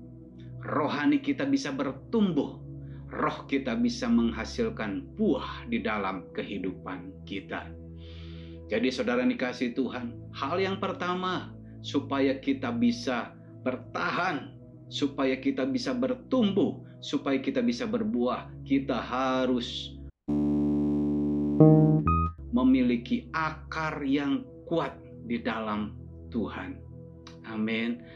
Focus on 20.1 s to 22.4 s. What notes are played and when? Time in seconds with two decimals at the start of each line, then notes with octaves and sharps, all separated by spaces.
20.28 D2
21.60 D#3
22.06 E2 D#6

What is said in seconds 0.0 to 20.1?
Rohani kita bisa bertumbuh, roh kita bisa menghasilkan buah di dalam kehidupan kita. Jadi saudara dikasih Tuhan, hal yang pertama supaya kita bisa bertahan, supaya kita bisa bertumbuh, supaya kita bisa berbuah, kita harus